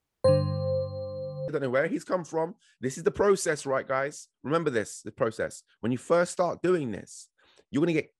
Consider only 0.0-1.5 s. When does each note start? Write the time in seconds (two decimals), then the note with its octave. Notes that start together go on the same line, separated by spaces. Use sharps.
0.24 G2 D3 C5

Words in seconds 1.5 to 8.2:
I don't know where he's come from. This is the process, right, guys? Remember this the process. When you first start doing this, you're going to get